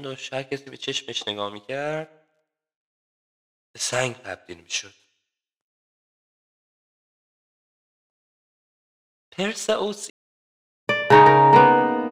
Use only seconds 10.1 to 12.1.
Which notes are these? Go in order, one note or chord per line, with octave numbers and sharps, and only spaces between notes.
D5
C#3 D#4 C#5
A#4
A#3 B3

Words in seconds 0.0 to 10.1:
داشت. هر کسی به چشمش نگاه می‌کرد به سنگ تبدیل می‌شد. پرسئوس